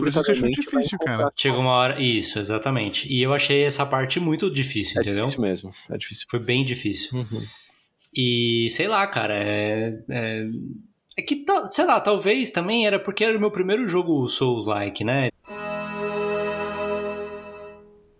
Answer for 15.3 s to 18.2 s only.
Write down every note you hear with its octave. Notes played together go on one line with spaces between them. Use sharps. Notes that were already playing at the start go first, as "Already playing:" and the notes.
E2 G#3 D#5 B5 E6